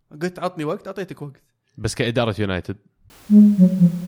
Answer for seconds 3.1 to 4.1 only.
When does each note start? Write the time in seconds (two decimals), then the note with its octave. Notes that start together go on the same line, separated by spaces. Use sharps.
3.30 G#3
3.58 F#3
3.78 F3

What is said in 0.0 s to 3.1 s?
قلت عطني وقت أعطيتك وقت. بس كإدارة يونايتد.